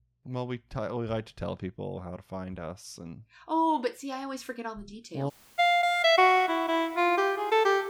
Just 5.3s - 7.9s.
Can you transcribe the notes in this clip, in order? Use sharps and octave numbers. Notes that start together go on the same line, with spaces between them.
F5
F5
E5
F#4
E4
E4
F4
G4
G#4
A4
G4